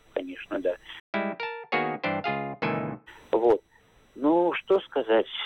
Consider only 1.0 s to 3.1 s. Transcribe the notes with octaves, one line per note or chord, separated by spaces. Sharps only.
G3 G#3 E4
A#4 A5
D#3 A#3 B3 F#4 G#4 C#5
G2 E3 D4 G4 C5
C#2 F4 G#4 F5
C#2 A#2 D#3 E3 A4 G#5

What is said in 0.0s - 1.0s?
конечно, да.